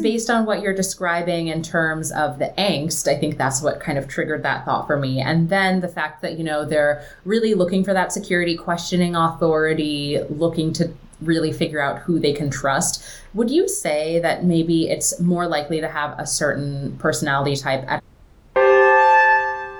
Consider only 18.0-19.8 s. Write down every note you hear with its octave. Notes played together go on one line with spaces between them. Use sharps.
G4 C5 A5